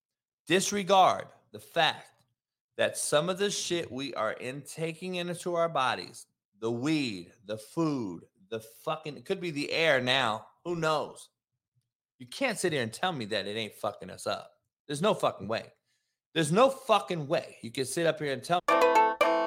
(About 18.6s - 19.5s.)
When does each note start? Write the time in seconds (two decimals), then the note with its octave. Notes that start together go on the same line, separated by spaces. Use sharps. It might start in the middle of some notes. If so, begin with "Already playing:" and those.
18.68 E3 A3 C4 D5
18.81 B4
18.95 A4
19.21 E3 A3 C4 D5